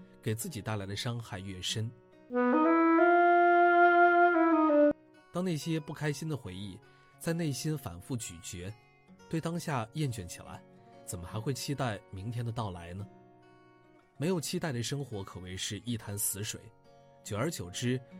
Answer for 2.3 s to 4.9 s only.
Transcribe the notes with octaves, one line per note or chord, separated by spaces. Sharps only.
B3
D#4
E4
F4
E4
D#4
D4